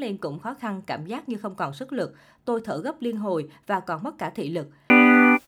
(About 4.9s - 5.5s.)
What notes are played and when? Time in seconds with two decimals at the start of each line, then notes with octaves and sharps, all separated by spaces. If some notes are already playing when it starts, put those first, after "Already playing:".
Already playing: B3 D4 G4 B4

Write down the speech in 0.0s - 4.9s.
lên cũng khó khăn, cảm giác như không còn sức lực. Tôi thở gấp liên hồi và còn mất cả thị lực.